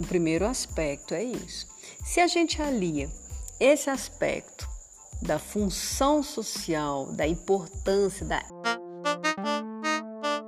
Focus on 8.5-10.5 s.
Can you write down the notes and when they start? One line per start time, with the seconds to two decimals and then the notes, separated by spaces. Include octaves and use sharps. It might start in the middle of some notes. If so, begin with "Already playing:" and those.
Already playing: F3
8.65 A#3
9.05 D4
9.24 D#4
9.37 G3
9.44 A3 D4
9.84 D#4
10.23 D4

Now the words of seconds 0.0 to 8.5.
o primeiro aspecto é isso. Se a gente alia esse aspecto da função social, da importância, da